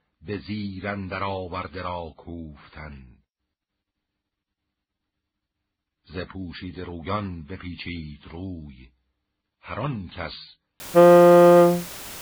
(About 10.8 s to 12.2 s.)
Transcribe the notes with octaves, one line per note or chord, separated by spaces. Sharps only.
F3